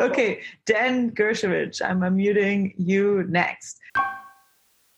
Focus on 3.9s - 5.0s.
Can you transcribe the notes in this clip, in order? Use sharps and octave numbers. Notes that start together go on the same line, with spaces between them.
G5 C#6 G6